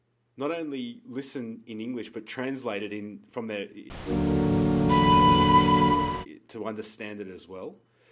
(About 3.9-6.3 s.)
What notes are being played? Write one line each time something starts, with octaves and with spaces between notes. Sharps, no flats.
D#2 D3 F#3 A#3
A1 E2
B5